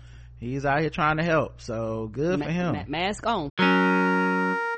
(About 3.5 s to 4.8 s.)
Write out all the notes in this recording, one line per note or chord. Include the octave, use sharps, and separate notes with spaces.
F#3 C#4 A#4